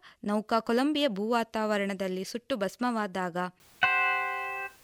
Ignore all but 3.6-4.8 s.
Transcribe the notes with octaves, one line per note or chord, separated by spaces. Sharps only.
G4 C5 F#5